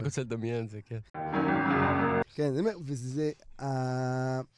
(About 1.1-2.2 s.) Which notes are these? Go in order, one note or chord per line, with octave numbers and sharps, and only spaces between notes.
D#2
D#3 F#3 C#4
G#1
F#2 C#3 F#3
A#1
F#3 A#3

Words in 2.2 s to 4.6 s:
כן, וזה...